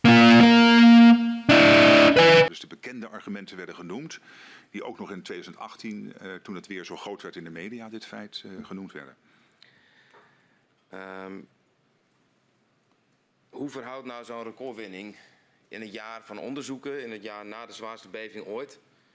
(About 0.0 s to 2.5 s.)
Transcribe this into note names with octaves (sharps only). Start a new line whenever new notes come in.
A#3 F4
A#3 A#4
D4 E4
B4 G#5